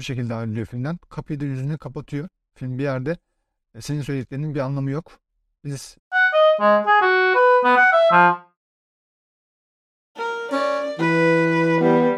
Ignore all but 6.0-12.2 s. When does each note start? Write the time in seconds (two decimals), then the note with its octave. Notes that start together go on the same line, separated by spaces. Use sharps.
6.13 F#5
6.33 D#5
6.60 G#3
6.86 G#4
7.01 F#4
7.35 B4
7.64 B3
7.76 F#5
7.92 E5
8.11 F3
10.17 A#4
10.52 C#4 D5
10.99 E3 B4
11.81 G3 B3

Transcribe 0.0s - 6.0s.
bir şekilde ayrılıyor filmden. Kapıyı da yüzünü kapatıyor. Film bir yerde e, senin söylediklerinin bir anlamı yok. Biz